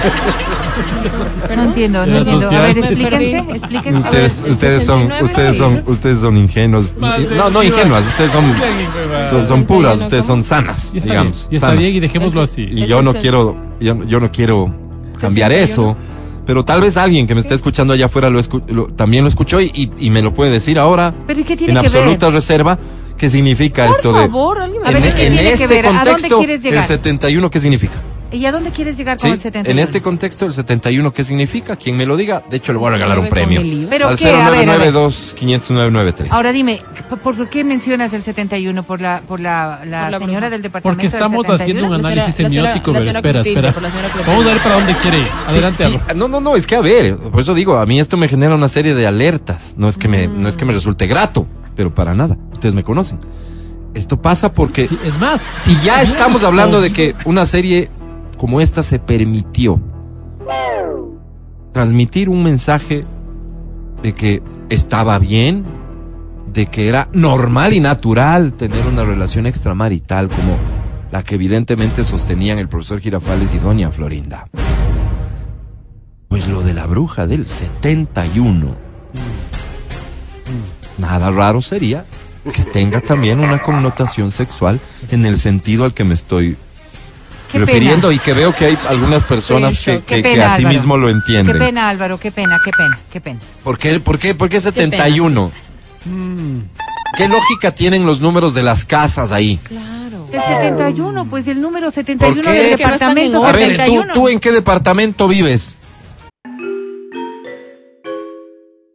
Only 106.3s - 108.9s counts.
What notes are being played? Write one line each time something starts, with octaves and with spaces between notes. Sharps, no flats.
B3
F4 G4
C4 F4 A4 A#5
B4 C#5
E4 G#4 C5 C#6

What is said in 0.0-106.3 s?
¿Perdón? No entiendo, no entiendo. A ver, explíquense, Me explíquense. Ustedes, ustedes son, 69 ustedes son, ustedes son ingenuos. No, no ingenuas. ustedes son, son, son puras, 71, ustedes son sanas, Y está digamos. bien, y está sanas. bien y dejémoslo así. Y yo no quiero, yo, yo no quiero cambiar 61. eso, pero tal vez alguien que me esté escuchando allá afuera lo escu- lo- también lo escuchó y, y, y me lo puede decir ahora Pero ¿y qué tiene en que absoluta ver? reserva qué significa Por esto favor, alguien me A ver, de ¿y qué en, en tiene que este ver? ¿A dónde contexto quieres el llegar? 71 qué significa ¿Y a dónde quieres llegar con ¿Sí? el 71? En este contexto, el 71, ¿qué significa? Quien me lo diga, de hecho le voy a regalar un premio. ¿Pero Al qué? A ver, a ver. 0992-50993. Ahora dime, ¿por, qué mencionas el 71? ¿Por la, por la, la, Por la señora del departamento Porque del estamos 71? haciendo un análisis la señora- semiótico, la pero señora espera, espera. Vamos a ver para dónde quiere ir. Adelante, Sí, no, no, no, es que a ver, por eso digo, a mí esto me genera una serie de alertas. No es que me, no es que me resulte grato, pero para nada. Ustedes me conocen. Esto pasa porque Sí, es más, si ya estamos hablando de que una serie como esta se permitió transmitir un mensaje de que estaba bien, de que era normal y natural tener una relación extramarital como la que evidentemente sostenían el profesor Girafales y doña Florinda. Pues lo de la bruja del 71. Nada raro sería que tenga también una connotación sexual en el sentido al que me estoy Qué refiriendo pena. y que veo que hay algunas personas Sí, que, que, Qué que pena, así Álvaro. mismo lo entienden. Qué pena, Álvaro, qué pena, qué pena, qué pena. ¿Por qué, por qué, por qué 71? Mm, ¿Qué lógica tienen los números de las casas ahí? Claro. El 71, pues el número 71 ¿Por qué? del no departamento orden. A ver, ¿tú, 71. tú en qué departamento vives?